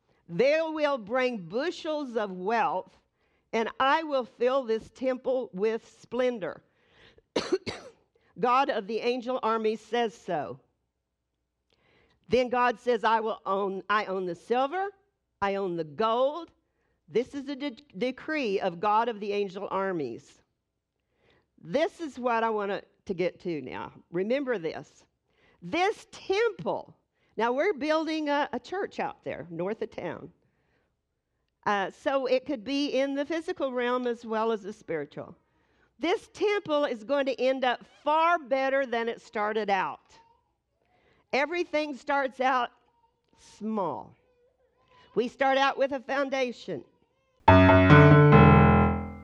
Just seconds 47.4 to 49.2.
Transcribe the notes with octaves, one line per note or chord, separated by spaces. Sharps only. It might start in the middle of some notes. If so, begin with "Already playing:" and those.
F#2
F#2
D3
D3
E1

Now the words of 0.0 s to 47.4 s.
They will bring bushels of wealth and I will fill this temple with splendor. God of the angel army says so. Then God says, I will own, I own the silver, I own the gold. This is a de- decree of God of the angel armies. This is what I want to get to now. Remember this. This temple, now we're building a, a church out there north of town. Uh, so it could be in the physical realm as well as the spiritual. This temple is going to end up far better than it started out. Everything starts out small. We start out with a foundation.